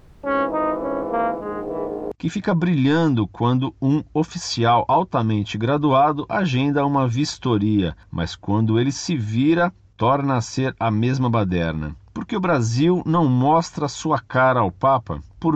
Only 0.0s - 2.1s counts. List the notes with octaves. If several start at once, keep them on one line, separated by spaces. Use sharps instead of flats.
G#1 G#2 E3 C#4
D#4
C#4
A#3
A#1 G#2 D#3 G#3
E3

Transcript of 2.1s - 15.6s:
que fica brilhando quando um oficial altamente graduado agenda uma vistoria, mas quando ele se vira, torna a ser a mesma baderna. Porque o Brasil não mostra sua cara ao Papa? Por